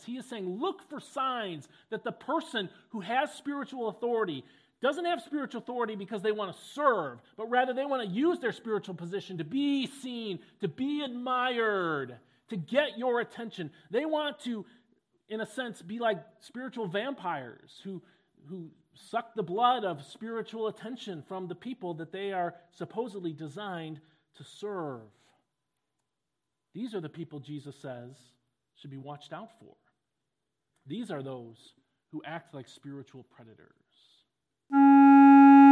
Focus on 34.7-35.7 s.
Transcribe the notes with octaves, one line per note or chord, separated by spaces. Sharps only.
C#4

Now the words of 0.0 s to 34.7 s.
He is saying, look for signs that the person who has spiritual authority doesn't have spiritual authority because they want to serve, but rather they want to use their spiritual position to be seen, to be admired, to get your attention. They want to, in a sense, be like spiritual vampires who, who suck the blood of spiritual attention from the people that they are supposedly designed to serve. These are the people Jesus says should be watched out for. These are those who act like spiritual predators.